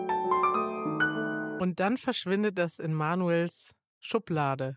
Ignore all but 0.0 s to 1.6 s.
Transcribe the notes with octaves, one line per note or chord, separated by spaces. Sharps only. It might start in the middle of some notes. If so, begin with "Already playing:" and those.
Already playing: F#3 A3 G5
A5
F#3
C6
D6
A3 D#6
D#3
F#6
A3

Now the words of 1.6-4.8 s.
Und dann verschwindet das in Manuels Schublade.